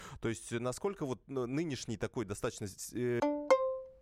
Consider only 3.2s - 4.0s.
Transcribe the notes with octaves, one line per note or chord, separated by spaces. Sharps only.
D4
C5